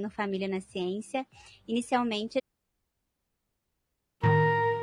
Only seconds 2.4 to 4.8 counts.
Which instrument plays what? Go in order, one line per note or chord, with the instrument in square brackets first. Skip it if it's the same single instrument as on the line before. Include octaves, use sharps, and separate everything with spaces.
[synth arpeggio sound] A2 D#3 [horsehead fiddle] A#4 [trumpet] A#5